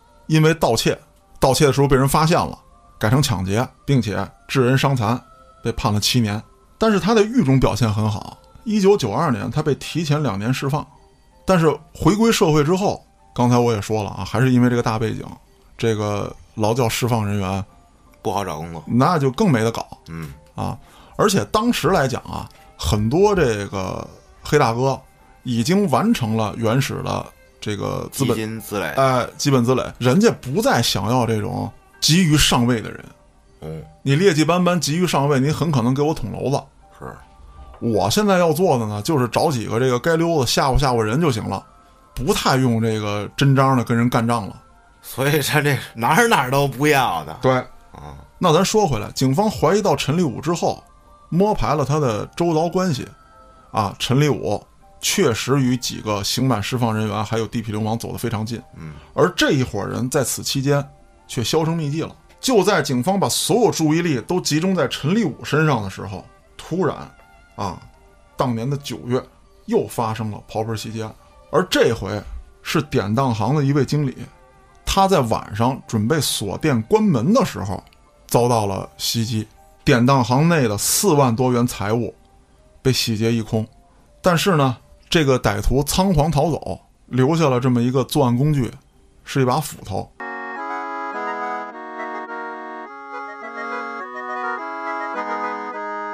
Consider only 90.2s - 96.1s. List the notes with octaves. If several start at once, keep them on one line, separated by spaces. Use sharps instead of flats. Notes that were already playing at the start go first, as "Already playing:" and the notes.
Already playing: A#3 C#4 F#4
C#4 E4 G#4 G#5
F#5
G#3 B3 E4 G#4 G#5
A#5
F#5
A#3 D#4 F#4
E5
G#4
A#3 D#4 F#4 A#4
C#4 G#4
B4
D#5
A#3 C#4 G#4 E5
D#5
B4
B3 F#4 C#5
D#5
D#5
B4
A#4
C#4 E4 G#4
E5
D#5
G#3 B3 D#4 G#4 B4
A#4
B4
G#3 D#4 G#4 B4